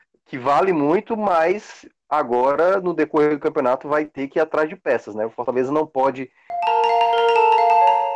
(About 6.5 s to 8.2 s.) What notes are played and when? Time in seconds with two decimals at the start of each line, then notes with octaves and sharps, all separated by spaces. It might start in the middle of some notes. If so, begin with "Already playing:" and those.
Already playing: F5
6.62 A5
6.67 A#4 A#5
6.84 A#5
6.89 F5
7.01 A#5
7.13 A#4
7.18 A#5
7.29 A#5
7.35 A4 A5
7.52 A#5
7.58 F5
7.70 A5
7.81 C#5
7.87 A#5